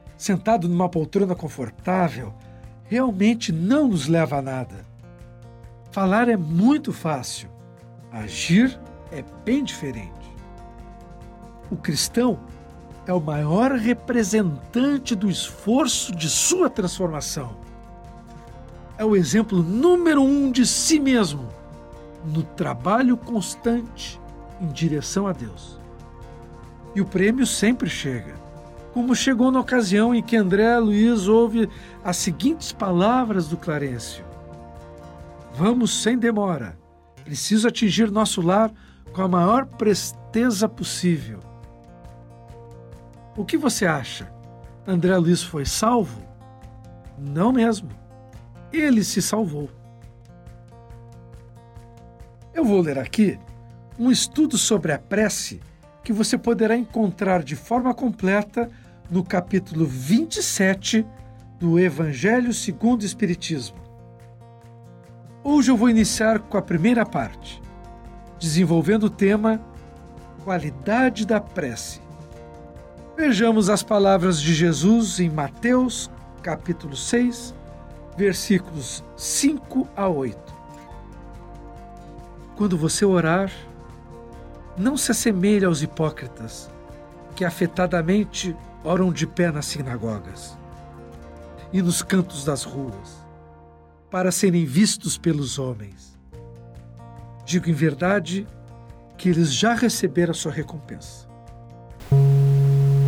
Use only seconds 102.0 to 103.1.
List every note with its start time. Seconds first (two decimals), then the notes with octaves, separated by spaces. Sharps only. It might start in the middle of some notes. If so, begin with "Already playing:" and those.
102.12 C#3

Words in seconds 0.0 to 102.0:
sentado numa poltrona confortável, realmente não nos leva a nada. Falar é muito fácil, agir é bem diferente. O cristão é o maior representante do esforço de sua transformação. É o exemplo número um de si mesmo no trabalho constante em direção a Deus. E o prêmio sempre chega, como chegou na ocasião em que André Luiz ouve as seguintes palavras do Clarencio: Vamos sem demora, preciso atingir nosso lar com a maior presteza possível. O que você acha? André Luiz foi salvo? Não mesmo. Ele se salvou. Eu vou ler aqui um estudo sobre a prece que você poderá encontrar de forma completa no capítulo 27 do Evangelho segundo o Espiritismo. Hoje eu vou iniciar com a primeira parte, desenvolvendo o tema Qualidade da Prece. Vejamos as palavras de Jesus em Mateus, capítulo 6, versículos 5 a 8. Quando você orar, não se assemelhe aos hipócritas, que afetadamente oram de pé nas sinagogas e nos cantos das ruas, para serem vistos pelos homens. Digo em verdade que eles já receberam a sua recompensa.